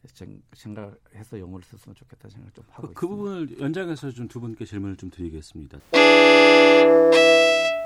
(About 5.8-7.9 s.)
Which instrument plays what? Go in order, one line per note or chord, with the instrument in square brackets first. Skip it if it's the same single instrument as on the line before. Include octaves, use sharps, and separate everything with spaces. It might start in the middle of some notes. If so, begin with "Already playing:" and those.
[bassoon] E3 [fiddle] D4 G#4
[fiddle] E5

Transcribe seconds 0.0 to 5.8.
생각해서 용어를 썼으면 좋겠다 생각 좀 하고 그, 있습니다. 그 부분을 연장해서 좀 두 분께 질문을 좀 드리겠습니다.